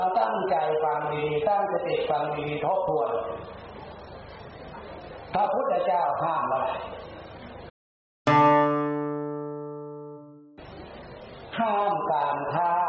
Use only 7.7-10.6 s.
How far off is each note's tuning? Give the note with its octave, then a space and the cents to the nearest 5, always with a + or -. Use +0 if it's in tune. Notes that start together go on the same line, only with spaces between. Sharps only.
D3 +5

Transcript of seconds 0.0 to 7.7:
ตั้งใจฟังดีตั้งสติฟังดีทบทวนพระพุทธเจ้าห้ามอะไร